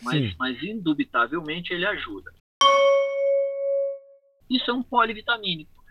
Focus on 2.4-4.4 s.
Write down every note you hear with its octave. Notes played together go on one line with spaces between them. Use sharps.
C#5 C#6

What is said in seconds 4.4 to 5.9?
Isso é um polivitamínico.